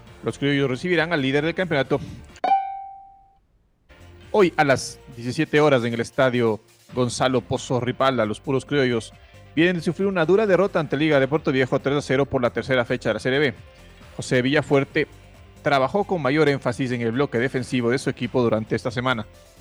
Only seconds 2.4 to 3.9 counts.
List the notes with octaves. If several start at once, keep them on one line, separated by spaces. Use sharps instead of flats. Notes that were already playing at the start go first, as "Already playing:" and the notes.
F#5 G5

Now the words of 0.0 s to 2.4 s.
Los criollos recibirán al líder del campeonato